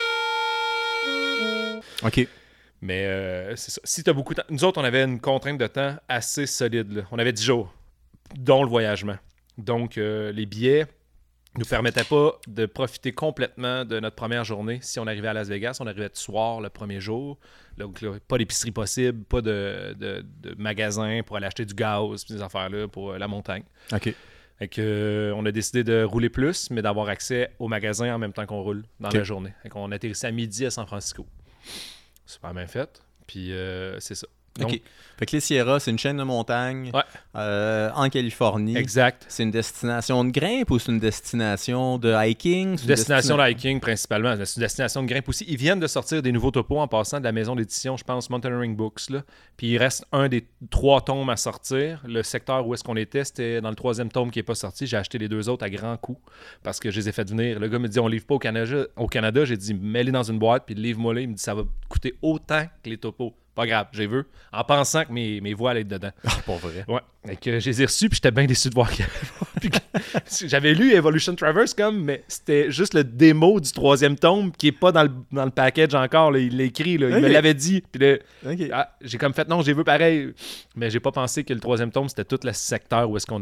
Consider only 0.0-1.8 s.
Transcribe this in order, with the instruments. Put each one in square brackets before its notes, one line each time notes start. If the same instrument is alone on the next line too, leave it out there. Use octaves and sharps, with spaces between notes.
[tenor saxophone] A#4 [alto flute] A5
[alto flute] C#4
A3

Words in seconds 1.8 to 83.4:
OK. Mais euh, c'est ça. Si tu as beaucoup de temps. Nous autres, on avait une contrainte de temps assez solide. là. On avait 10 jours, dont le voyagement. Donc, euh, les billets nous permettaient pas de profiter complètement de notre première journée. Si on arrivait à Las Vegas, on arrivait de soir le premier jour. Donc, là, pas d'épicerie possible, pas de, de, de magasin pour aller acheter du gaz, des affaires-là pour euh, la montagne. OK. Fait que, euh, on a décidé de rouler plus, mais d'avoir accès au magasin en même temps qu'on roule dans la journée. Fait qu'on atterrissait à midi à San Francisco. Super bien fait. Puis euh, c'est ça. Donc. Fait que les Sierras, c'est une chaîne de montagne Ouais. euh, en Californie. Exact. C'est une destination de grimpe ou c'est une destination de hiking? C'est une Destination destina- de hiking principalement. C'est une destination de grimpe aussi. Ils viennent de sortir des nouveaux topos en passant de la maison d'édition, je pense, Mountaineering Books. Là. Puis il reste un des trois tomes à sortir. Le secteur où est-ce qu'on était, c'était dans le troisième tome qui n'est pas sorti. J'ai acheté les deux autres à grands coûts parce que je les ai fait venir. Le gars me dit on livre pas au Canada. Au Canada, j'ai dit mets-les dans une boîte puis livre-moi les. Il me dit ça va coûter autant que les topos. Pas grave, j'ai vu. En pensant que mes, mes voix allaient être dedans. Ah, pour vrai. Ouais. Fait que je les ai reçus, puis j'étais bien déçu de voir qu'il y avait- J'avais lu Evolution Traverse comme, mais c'était juste le démo du troisième tome qui est pas dans le, dans le package encore. là. Il l'a écrit, là. il me l'avait dit. Puis là, OK. ah, j'ai comme fait non, j'ai vu pareil. Mais j'ai pas pensé que le troisième tome, c'était tout le secteur où est-ce qu'on